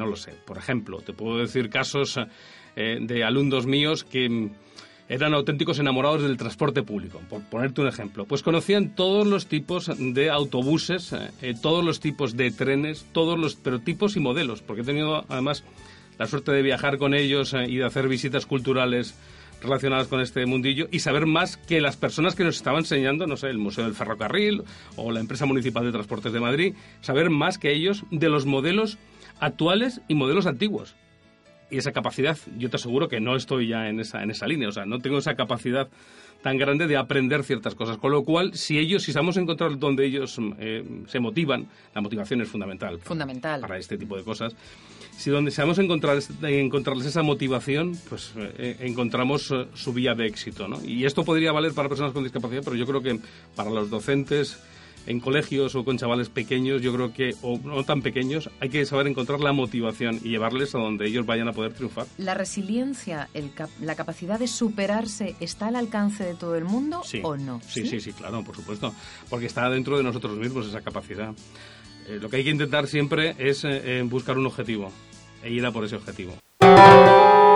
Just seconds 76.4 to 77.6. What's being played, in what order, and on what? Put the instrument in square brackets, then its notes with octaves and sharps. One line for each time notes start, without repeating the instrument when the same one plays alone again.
[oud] F#3 [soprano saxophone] G4
[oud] G3
F3
F#3
G3
[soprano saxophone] G#4